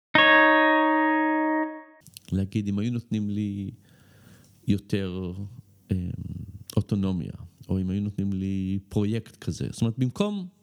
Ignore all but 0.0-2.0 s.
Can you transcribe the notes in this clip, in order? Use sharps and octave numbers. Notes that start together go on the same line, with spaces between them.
D#4 C#5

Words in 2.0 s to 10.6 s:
להגיד, אם היו נותנים לי יותר אה, אוטונומיה, או אם היו נותנים לי פרויקט כזה. זאת אומרת, במקום,